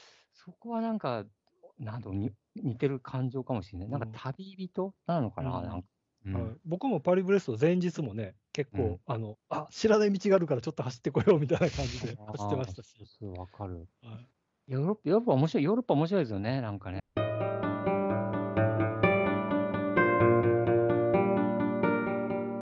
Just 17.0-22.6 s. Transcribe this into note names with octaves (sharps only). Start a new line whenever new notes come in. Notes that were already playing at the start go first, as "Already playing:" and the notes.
A2 D#5
G3
D4
G3
A2
D4
A2
A2
G3 D5
D4
D4
D4
A#2 C5
A#2
A#2
A#2
D4
G3
D4
D4
D4 A#4
G3
G3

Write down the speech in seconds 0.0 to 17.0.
そこはなんか、なんだろうに似てる感情かもしれない。なんかうん旅人なのかな、うんなんか。うんはい僕もパリブレスト前日もね、結構、うんあの、あ、知らない道があるからちょっと走ってこようみたいな感じで走ってましたしわかる。はいヨーロッパ、ヨーロッパ面白い、ヨーロッパ面白いですよね、なんかね。